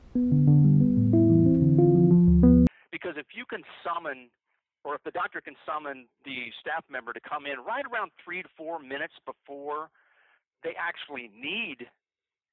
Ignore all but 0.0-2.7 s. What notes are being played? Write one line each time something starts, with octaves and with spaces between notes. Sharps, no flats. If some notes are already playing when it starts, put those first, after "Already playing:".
B3
D3
D3
G3
B3
A2
E4
E3
C4
D3
F4
F3
F3
D2
B3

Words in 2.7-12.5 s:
because if you can summon, or if the doctor can summon the staff member to come in right around three to four minutes before they actually need